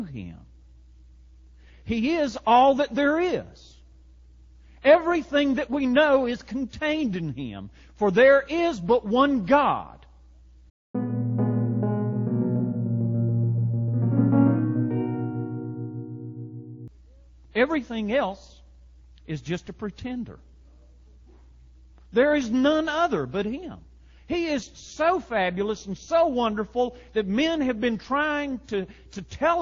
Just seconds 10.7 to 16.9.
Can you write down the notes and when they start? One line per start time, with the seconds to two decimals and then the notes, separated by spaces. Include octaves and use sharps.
10.94 A#2 G#3 B3
11.10 A#2
11.24 A#2
11.38 A#2 G#3 B3
11.54 A#2
11.68 A#2
11.82 B2 G#3
11.98 B2
12.12 B2
12.27 B2 F#3 A#3
12.42 B2
12.56 B2
12.70 A#2
12.86 A#2
13.00 A#2
13.15 A#2
13.29 A#2
13.44 A#2
13.58 A#2
13.73 A#2
13.88 A#2
13.94 B3
14.02 A#2 F#3 A#3
14.12 C#4
14.17 A#2 G#3 B3
14.32 A#2 A#3 C#4
14.46 B2 B3 D#4
14.62 B2
14.76 B2
14.91 B2 F#4 A#4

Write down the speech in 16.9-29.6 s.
Everything else is just a pretender. There is none other but Him. He is so fabulous and so wonderful that men have been trying to, to tell